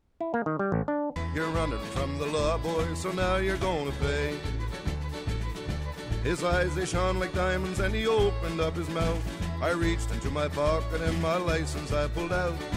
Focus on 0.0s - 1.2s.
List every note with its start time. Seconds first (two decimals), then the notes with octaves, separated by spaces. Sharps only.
0.21 E4
0.34 A#3
0.46 D#3
0.59 G3
0.72 A1
0.88 D4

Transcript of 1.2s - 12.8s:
You're running from the law, boy, so now you're gonna pay. His eyes they shone like diamonds and he opened up his mouth. I reached into my pocket and my license I pulled out.